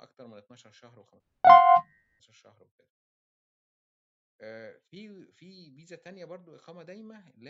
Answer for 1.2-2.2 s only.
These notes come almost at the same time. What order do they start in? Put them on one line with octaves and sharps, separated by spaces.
F#5 F5 C6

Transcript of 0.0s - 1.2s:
أكتر من 12 شهر و15